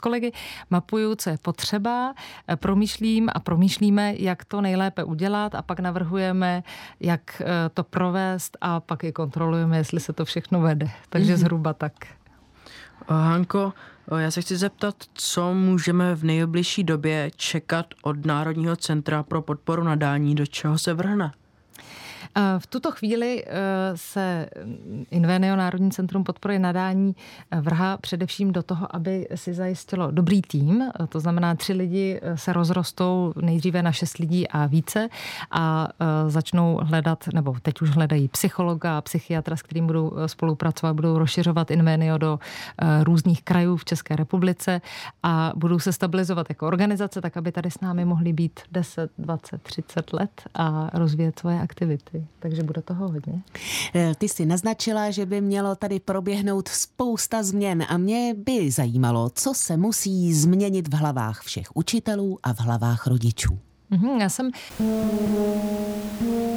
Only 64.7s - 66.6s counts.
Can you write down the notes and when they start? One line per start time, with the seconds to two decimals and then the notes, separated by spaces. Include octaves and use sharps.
64.80 A3
65.03 G#3
65.26 G#3
66.21 A#3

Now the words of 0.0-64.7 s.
kolegy, mapuju, co je potřeba, eh, promýšlím a promýšlíme, jak to nejlépe udělat a pak navrhujeme, jak to provést a pak i kontrolujeme, jestli se to všechno vede. Takže mm-hmm. zhruba tak. Hanko, já se chci zeptat, co můžeme v nejbližší době čekat od Národního centra pro podporu nadání, do čeho se vrhne? V tuto chvíli eh, se Invenio Národní centrum podpory nadání eh, vrhá především do toho, aby si zajistilo dobrý tým, to znamená tři lidi eh, se rozrostou nejdříve na šest lidí a více a začnou hledat, nebo teď už hledají psychologa a psychiatra, s kterým budou spolupracovat, budou rozšiřovat Invenio do různých krajů v České republice a budou se stabilizovat jako organizace, tak aby tady s námi mohli být 10, 20, 30 let a rozvíjet svoje aktivity takže bude toho hodně. Eh, ty jsi naznačila, že by mělo tady proběhnout spousta změn a mě by zajímalo, co se musí změnit v hlavách všech učitelů a v hlavách rodičů. Mhm, já jsem